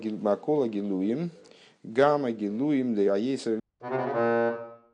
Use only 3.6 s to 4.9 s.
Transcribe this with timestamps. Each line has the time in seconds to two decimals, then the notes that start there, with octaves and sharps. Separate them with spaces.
3.82 B2
3.90 C3
3.97 B2
4.05 C#3
4.12 A#2